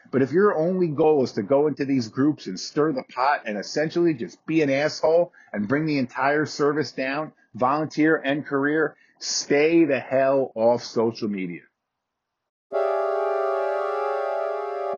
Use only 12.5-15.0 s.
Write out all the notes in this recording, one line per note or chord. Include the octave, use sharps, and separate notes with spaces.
G4 G#4 C#5 D5 E5 F5